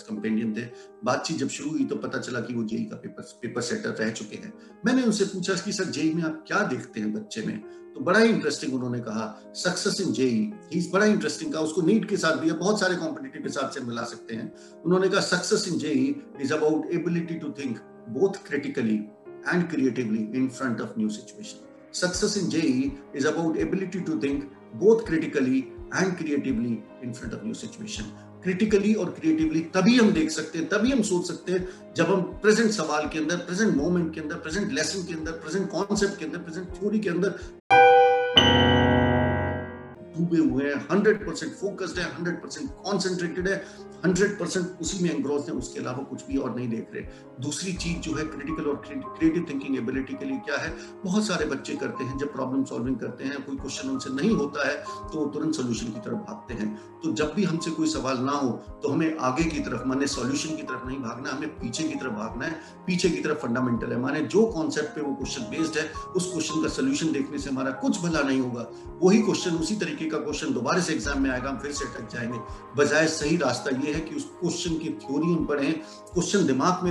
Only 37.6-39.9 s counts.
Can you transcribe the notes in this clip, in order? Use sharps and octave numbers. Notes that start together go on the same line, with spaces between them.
B4 G5
F#1 C#2 B2 F#7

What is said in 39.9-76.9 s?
डूबे हुए हैं हंड्रेड परसेंट फोकस्ड है हंड्रेड परसेंट कॉन्सेंट्रेटेड है हंड्रेड परसेंट उसी में एंग्रोज है, उसके अलावा कुछ भी और नहीं देख रहे। दूसरी चीज़ जो है क्रिटिकल और क्रिएटिव थिंकिंग एबिलिटी के लिए क्या है? बहुत सारे बच्चे करते हैं, जब प्रॉब्लम सॉल्विंग करते हैं, कोई क्वेश्चन उनसे नहीं होता है तो वो तुरंत सोल्यूशन की तरफ़ भागते हैं। तो जब भी हमसे कोई सवाल ना हो तो हमें आगे की तरफ़, माने सॉल्यूशन की तरफ़ नहीं भागना, हमें पीछे की तरफ़ भागना है। पीछे की तरफ़ फंडामेंटल है, माने जो कॉन्सेप्ट पे वो क्वेश्चन बेस्ड है, उस क्वेश्चन का सोल्यूशन देखने से हमारा कुछ भला नहीं होगा। वही क्वेश्चन उसी तरीके का क्वेश्चन दोबारा से एग्ज़ाम में आएगा, हम फिर से अटक जाएँगे। बजाय सही रास्ता ये है कि उस क्वेश्चन की थ्योरी हम पढ़ें क्वेश्चन दिमाग में